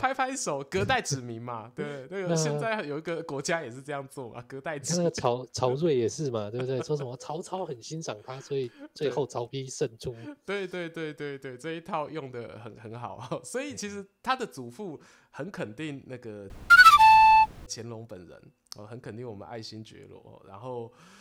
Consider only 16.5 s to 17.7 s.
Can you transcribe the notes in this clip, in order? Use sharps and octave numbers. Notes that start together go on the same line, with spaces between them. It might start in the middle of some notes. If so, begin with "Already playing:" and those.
F6
F#6
E6
D6
A5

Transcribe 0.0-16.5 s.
拍拍手，隔代指名嘛。对，那个 现在有一个国家也是这样做嘛，隔代指名。那个曹曹睿也是嘛，对不对？说什么曹操很欣赏他，所以 最后曹丕胜出。对对对对对，这一套用的很很好。所以其实他的祖父很肯定那个。